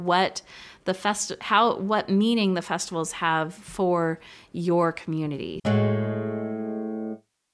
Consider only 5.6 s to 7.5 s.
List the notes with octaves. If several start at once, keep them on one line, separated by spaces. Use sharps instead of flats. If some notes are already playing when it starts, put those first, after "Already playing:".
A2 G#3 F#4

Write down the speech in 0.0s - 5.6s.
what the fest how what meaning the festivals have for your community.